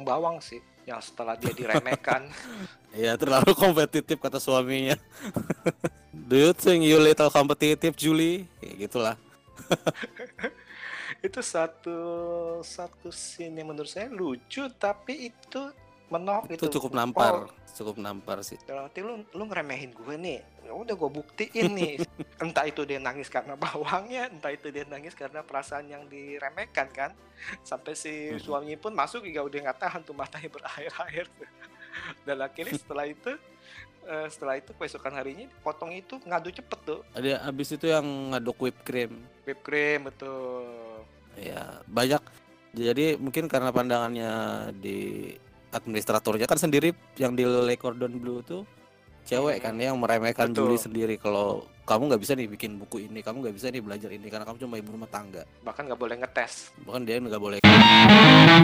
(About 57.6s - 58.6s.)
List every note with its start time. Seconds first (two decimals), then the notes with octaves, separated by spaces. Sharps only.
57.65 G#2 A3
57.78 A2 A#5
58.09 G#3 A3
58.23 D#3 C4
58.47 E3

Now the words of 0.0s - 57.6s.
bawang sih yang setelah dia diremehkan ya terlalu kompetitif kata suaminya Do you think you little competitive, Julie? Kayak gitulah. itu satu satu scene yang menurut saya lucu tapi itu menok Itu gitu. cukup nampar, Oh, cukup nampar sih. dalam arti lu lu ngeremehin gue nih. Ya udah gue buktiin nih. entah itu dia nangis karena bawangnya, entah itu dia nangis karena perasaan yang diremehkan kan. Sampai si Mhm. suaminya pun masuk juga udah nggak tahan tuh matanya berair-air. Dan akhirnya setelah itu eh, setelah itu keesokan harinya potong itu ngadu cepet tuh. Ada abis itu yang ngaduk whipped cream. Whipped cream betul. Ya, banyak. Jadi mungkin karena pandangannya di administratornya kan sendiri yang di Le Cordon Bleu tuh cewek Hmm. kan yang meremehkan Betul. Julie sendiri kalau kamu nggak bisa nih bikin buku ini, kamu nggak bisa nih belajar ini karena kamu cuma ibu rumah tangga. Bahkan nggak boleh ngetes. Bahkan dia nggak boleh